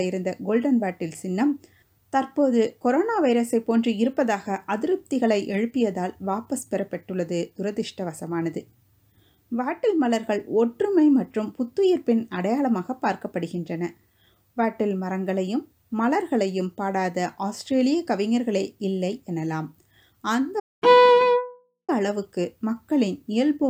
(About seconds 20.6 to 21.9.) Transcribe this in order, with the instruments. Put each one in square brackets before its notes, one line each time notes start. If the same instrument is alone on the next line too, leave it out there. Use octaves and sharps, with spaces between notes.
[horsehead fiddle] B4